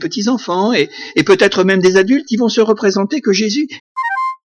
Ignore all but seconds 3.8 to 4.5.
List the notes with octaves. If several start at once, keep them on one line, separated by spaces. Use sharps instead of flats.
C6
A#5
G5
C6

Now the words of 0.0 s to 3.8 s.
petits enfants et, et peut-être même des adultes qui vont se représenter que Jésus